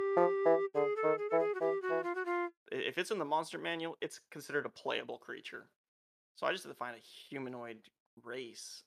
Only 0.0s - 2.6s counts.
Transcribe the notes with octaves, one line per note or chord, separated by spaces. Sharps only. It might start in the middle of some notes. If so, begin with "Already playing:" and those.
Already playing: G4
F3
E3
D3 G#4
A4
D#3
G#4
E3 A4
G#4
F#4
E3 G4
F#4
E3
F4
F#4
F4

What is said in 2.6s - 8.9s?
If it's in the monster manual, it's considered a playable creature. So I just find a humanoid race.